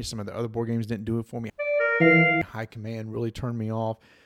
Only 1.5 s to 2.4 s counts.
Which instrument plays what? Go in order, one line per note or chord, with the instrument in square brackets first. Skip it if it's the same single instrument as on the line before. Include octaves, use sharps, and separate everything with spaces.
[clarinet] D5
A#4
[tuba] E3 [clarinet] F5